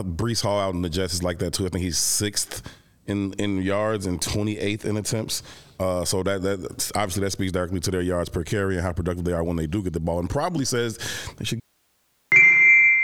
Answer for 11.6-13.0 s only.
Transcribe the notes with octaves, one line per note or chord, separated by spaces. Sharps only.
C7 D7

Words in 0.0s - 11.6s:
Breece Hall out in the Jets is like that too. I think he's sixth in in yards and 28th in attempts. Uh, so that that obviously that speaks directly to their yards per carry and how productive they are when they do get the ball, and probably says they should